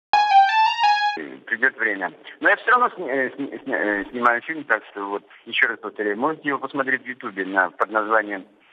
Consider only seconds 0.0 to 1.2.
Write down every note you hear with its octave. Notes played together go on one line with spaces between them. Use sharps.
G#5
G5
A5
A#5
G#5